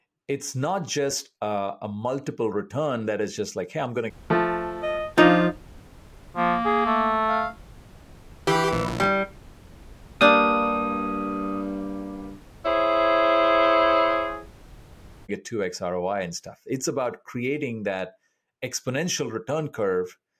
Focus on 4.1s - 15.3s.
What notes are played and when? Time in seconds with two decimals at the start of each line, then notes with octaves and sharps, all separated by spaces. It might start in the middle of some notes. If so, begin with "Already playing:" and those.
4.30 F3 A3
4.83 D#5
5.18 F3 D4 D#4 F4
6.37 F3 A#3
6.65 G#4
6.86 A3
7.29 F5
8.47 E3 G4
8.72 A#1
9.00 G3
10.21 G2 G3 A#3 D4 F5 D#6 G6
12.66 E4 G#4 C5 C#5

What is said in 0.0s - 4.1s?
it's not just uh, a multiple return that is just like, hey, I'm going to